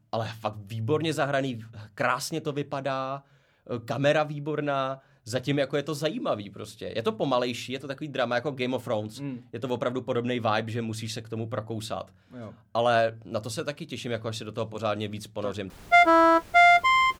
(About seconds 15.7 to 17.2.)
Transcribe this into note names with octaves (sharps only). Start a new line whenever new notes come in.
F5
E4
F5
C6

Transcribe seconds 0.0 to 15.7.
ale fakt výborně zahraný, krásně to vypadá, eh, kamera výborná, zatím jako je to zajímavý prostě. Je to pomalejší, je to takový drama jako Game of Thrones. Mm. Je to opravdu podobný vibe, že musíš se k tomu prokousat. Jo. Ale na to se taky těším, jako až se do toho pořádně víc ponořím.